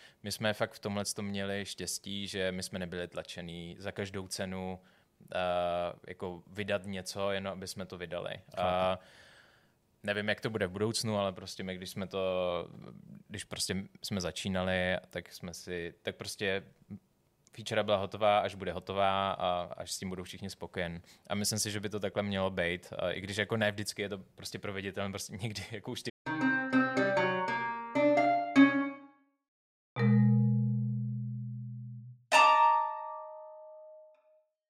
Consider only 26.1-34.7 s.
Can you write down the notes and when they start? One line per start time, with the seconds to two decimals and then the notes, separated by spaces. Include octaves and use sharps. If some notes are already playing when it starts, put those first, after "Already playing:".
26.26 D#3
26.41 C4
26.73 C4
26.97 G3
27.17 F#3
27.48 A#3
27.95 D4
28.17 F5
28.56 C#4
29.96 B2 G#3 A#4
32.32 D#5 A5 A#5 D6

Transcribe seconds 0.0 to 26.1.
my jsme fakt v tomhle tom měli štěstí, že my jsme nebyli tlačený za každou cenu uh, jako vydat něco, jenom aby jsme to vydali. A nevím, jak to bude v budoucnu, ale prostě my, když jsme to, když prostě jsme začínali, tak jsme si, tak prostě feature byla hotová, až bude hotová a až s tím budou všichni spokojen. A myslím si, že by to takhle mělo být. A I když jako ne vždycky je to prostě proveditelné, prostě někdy jako už ty